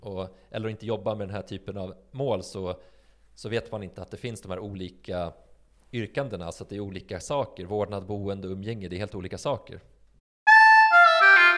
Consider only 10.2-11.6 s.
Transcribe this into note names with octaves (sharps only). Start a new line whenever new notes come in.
A5
F5
E5
G4
F4